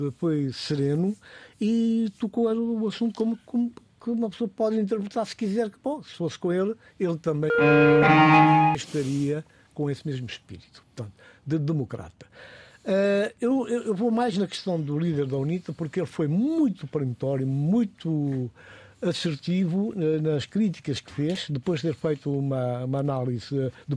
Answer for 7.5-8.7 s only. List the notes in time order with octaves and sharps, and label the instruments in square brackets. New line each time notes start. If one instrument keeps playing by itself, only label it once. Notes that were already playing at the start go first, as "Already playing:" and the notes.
Already playing: [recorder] A#4
[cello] D3
[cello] D#3 [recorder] G5
[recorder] A#5
G#5
G#5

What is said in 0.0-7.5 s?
foi sereno e tocou o assunto como, como que uma pessoa pode interpretar se quiser que, bom, se fosse com ele, ele também